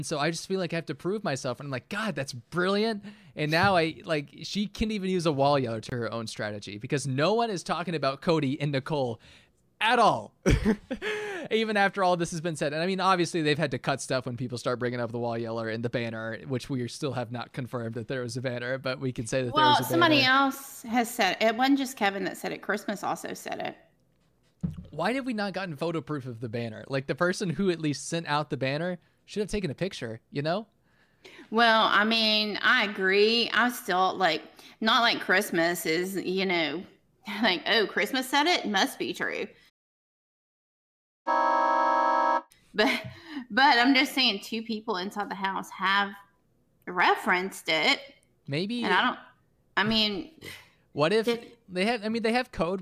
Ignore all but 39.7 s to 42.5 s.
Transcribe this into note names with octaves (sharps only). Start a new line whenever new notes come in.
C4 D#4 E4 C#5